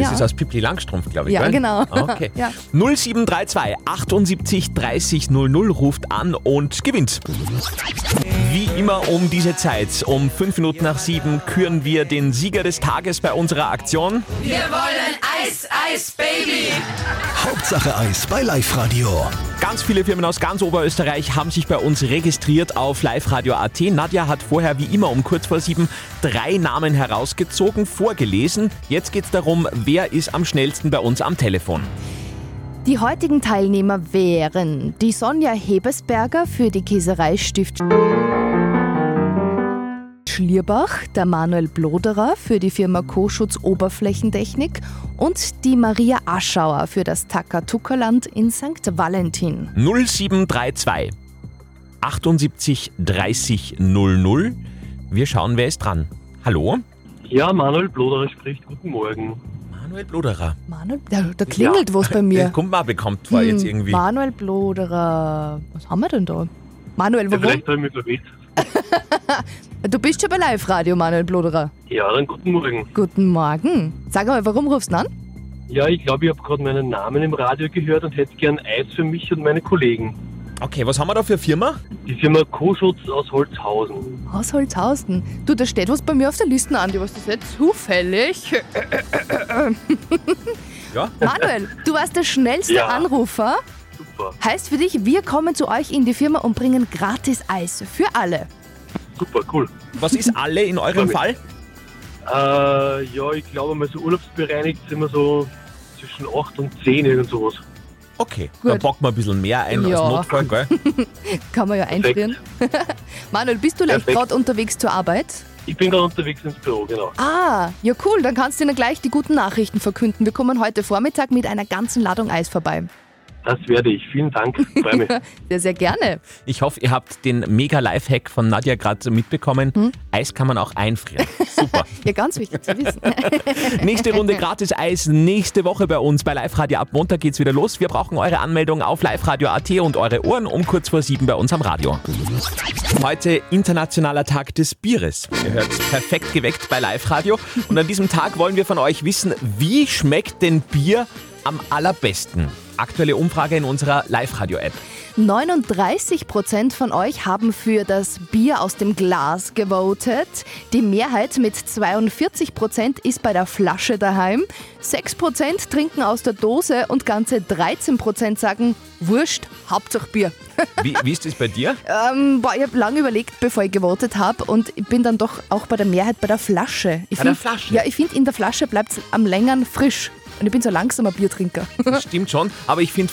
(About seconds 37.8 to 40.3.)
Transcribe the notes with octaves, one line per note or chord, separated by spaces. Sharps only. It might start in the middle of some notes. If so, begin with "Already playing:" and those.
Already playing: F3
G#3 A4
A#2
A#1
F3
B3
D#3
F#2
G3
B3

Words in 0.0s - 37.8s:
Ja. ist aus Pippi Langstrumpf, glaube ich. Ja, gell? genau. Okay. Ja. 0732 78 30 00 ruft an und gewinnt. Wie immer um diese Zeit, um 5 Minuten nach 7, küren wir den Sieger des Tages bei unserer Aktion. Wir wollen Eis, Eis, Baby. Hauptsache Eis bei Live Radio. Ganz viele Firmen aus ganz Oberösterreich haben sich bei uns registriert auf liveradio.at. Nadja hat vorher wie immer um kurz vor sieben drei Namen herausgezogen, vorgelesen. Jetzt geht es darum, wer ist am schnellsten bei uns am Telefon. Die heutigen Teilnehmer wären die Sonja Hebesberger für die Käserei Stift